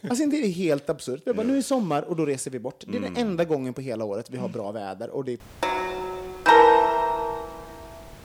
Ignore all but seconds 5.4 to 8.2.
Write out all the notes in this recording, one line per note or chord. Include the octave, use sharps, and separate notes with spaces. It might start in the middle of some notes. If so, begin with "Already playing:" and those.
F#3
E3 A#4 A5 A#5 G6